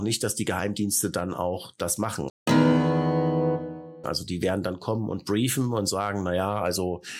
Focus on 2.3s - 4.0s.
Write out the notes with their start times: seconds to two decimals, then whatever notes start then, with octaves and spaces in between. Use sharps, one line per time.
2.47 E2 D#3 B3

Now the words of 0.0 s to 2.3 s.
nicht, dass die Geheimdienste dann auch das machen.